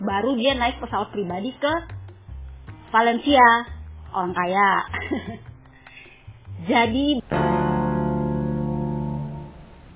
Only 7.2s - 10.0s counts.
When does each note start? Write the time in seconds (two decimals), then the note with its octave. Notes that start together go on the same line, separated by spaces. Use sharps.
7.32 D2 F3 F#3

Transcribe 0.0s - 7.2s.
baru dia naik pesawat pribadi ke Valencia. Orang kaya. Jadi